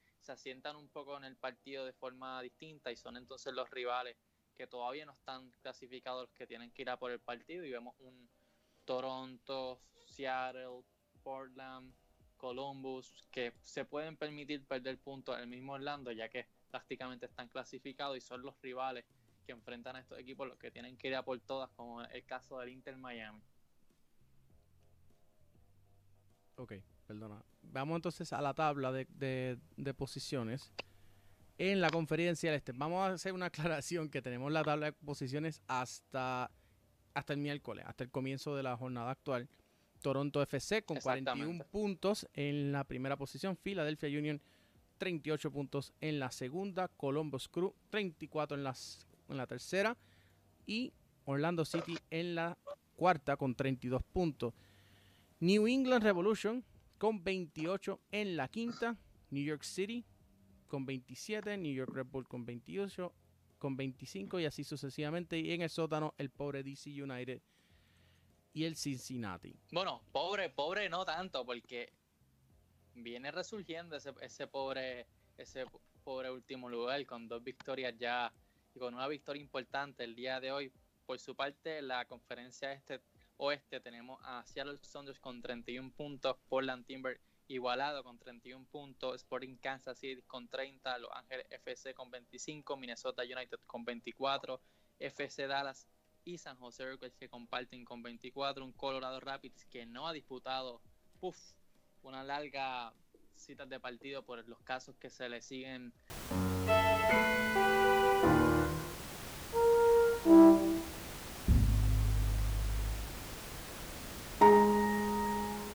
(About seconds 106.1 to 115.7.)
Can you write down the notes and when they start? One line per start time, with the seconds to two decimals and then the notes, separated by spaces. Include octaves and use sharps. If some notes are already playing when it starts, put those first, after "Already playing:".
106.31 F#2
106.67 A4 E5
107.10 A3 B4 C7 C#7
107.56 G4
108.23 D#2 A#2 F4
109.55 A#4
110.26 G3 E4
111.48 G#1 D3
114.41 G#3 A#5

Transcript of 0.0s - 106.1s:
se asientan un poco en el partido de forma distinta y son entonces los rivales que todavía no están clasificados los que tienen que ir a por el partido y vemos un Toronto, Seattle, Portland, Columbus que se pueden permitir perder puntos en el mismo Orlando ya que prácticamente están clasificados y son los rivales que enfrentan a estos equipos los que tienen que ir a por todas, como el caso del Inter Miami. Ok, perdona. Vamos entonces a la tabla de, posiciones. En la conferencia del este. Vamos a hacer una aclaración que tenemos la tabla de posiciones hasta, hasta el miércoles, hasta el comienzo de la jornada actual. Toronto FC con 41 puntos en la primera posición. Philadelphia Union 38 puntos en la segunda. Columbus Crew 34 en las en la tercera y Orlando City en la cuarta con 32 puntos. New England Revolution con 28 en la quinta. New York City con 27. New York Red Bull con 28. Con 25 y así sucesivamente. Y en el sótano el pobre DC United y el Cincinnati. Bueno, pobre, pobre no tanto porque viene resurgiendo ese, ese pobre ese pobre último lugar con dos victorias ya con una victoria importante el día de hoy. Por su parte, la conferencia este oeste tenemos a Seattle Sounders con 31 puntos, Portland Timber igualado con 31 puntos, Sporting Kansas City con 30, Los Ángeles FC con 25, Minnesota United con 24, FC Dallas y San Jose Earthquakes que comparten con 24, un Colorado Rapids que no ha disputado una larga cita de partido por los casos que se le siguen